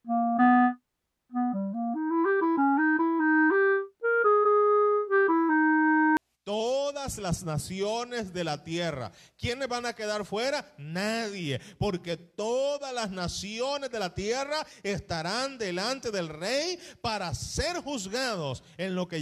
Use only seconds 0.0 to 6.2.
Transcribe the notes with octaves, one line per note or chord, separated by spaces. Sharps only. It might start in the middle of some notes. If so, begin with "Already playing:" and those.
A#3
B3
B3
G3
A#3
D#4
E4
G4
E4
C#4
D#4
E4
D#4
G4
A#4
G#4
G#4
G4
E4
D#4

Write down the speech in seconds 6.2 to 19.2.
Todas las naciones de la tierra. ¿Quiénes van a quedar fuera? Nadie. Porque todas las naciones de la tierra estarán delante del rey para ser juzgados en lo que